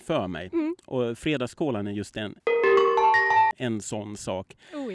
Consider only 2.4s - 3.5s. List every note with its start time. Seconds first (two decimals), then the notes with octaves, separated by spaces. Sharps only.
2.47 A#4
2.64 G4
2.77 C#6
2.97 A5
3.14 A#6
3.30 A5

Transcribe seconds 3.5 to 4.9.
en sån sak. Oh